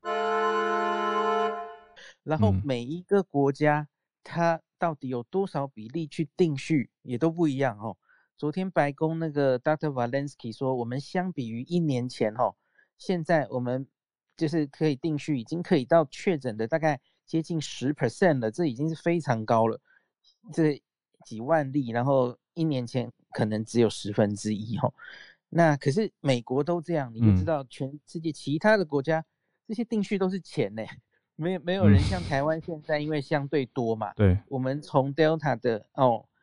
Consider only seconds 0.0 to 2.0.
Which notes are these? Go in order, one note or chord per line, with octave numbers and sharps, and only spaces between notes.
G#3 F4 A4 F#6